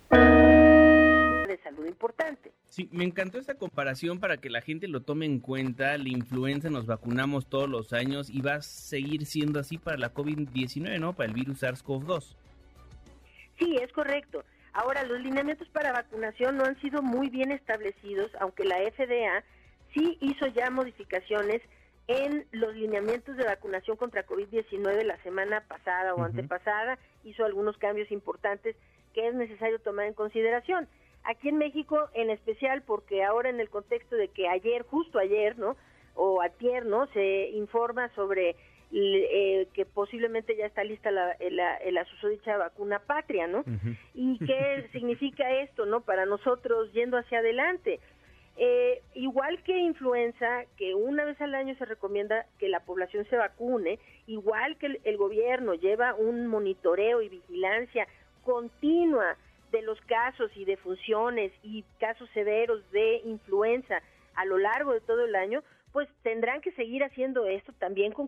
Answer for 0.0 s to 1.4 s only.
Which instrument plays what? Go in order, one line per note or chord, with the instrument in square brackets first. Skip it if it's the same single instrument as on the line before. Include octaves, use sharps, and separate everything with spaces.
[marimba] D#2 A#4 [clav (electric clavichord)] B3 [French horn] D#4 [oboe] D#5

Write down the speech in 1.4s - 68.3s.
de salud importante. Sí, me encantó esta comparación para que la gente lo tome en cuenta. La influenza nos vacunamos todos los años y va a seguir siendo así para la COVID-19, ¿no? Para el virus SARS-CoV-2. Sí, es correcto. Ahora, los lineamientos para vacunación no han sido muy bien establecidos, aunque la FDA sí hizo ya modificaciones en los lineamientos de vacunación contra COVID-19 la semana pasada o antepasada, hizo algunos cambios importantes que es necesario tomar en consideración. Aquí en México, en especial, porque ahora en el contexto de que ayer, justo ayer, ¿no? O ayer, ¿no? Se informa sobre eh, que posiblemente ya está lista la, la, la susodicha vacuna patria, ¿no? ¿Y qué significa esto, no? Para nosotros yendo hacia adelante. Eh, igual que influenza, que una vez al año se recomienda que la población se vacune, igual que el, el gobierno lleva un monitoreo y vigilancia continua de los casos y defunciones y casos severos de influenza a lo largo de todo el año, pues tendrán que seguir haciendo esto también con